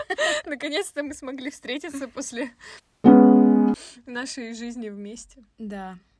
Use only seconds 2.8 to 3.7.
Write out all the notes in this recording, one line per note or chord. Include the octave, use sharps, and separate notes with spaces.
G#3 B3 C#4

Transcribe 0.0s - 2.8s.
Наконец-то мы смогли встретиться после